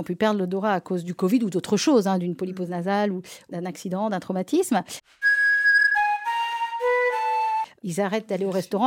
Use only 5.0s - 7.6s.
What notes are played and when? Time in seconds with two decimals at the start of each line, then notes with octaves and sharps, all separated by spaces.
5.23 G#6
5.95 G#5
6.25 A#5
6.81 B4
7.12 A5